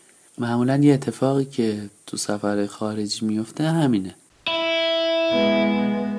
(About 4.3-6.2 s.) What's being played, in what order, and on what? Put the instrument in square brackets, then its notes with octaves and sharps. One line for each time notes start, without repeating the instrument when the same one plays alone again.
[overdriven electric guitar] E4
[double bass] G#3 B3